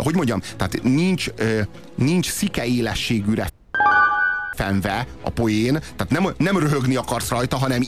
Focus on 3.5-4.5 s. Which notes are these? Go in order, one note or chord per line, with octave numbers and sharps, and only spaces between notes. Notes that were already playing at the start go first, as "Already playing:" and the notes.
G6
G#5
D6
F#6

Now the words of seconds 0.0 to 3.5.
hogy mondjam, tehát nincs, ö, nincs szike élességűre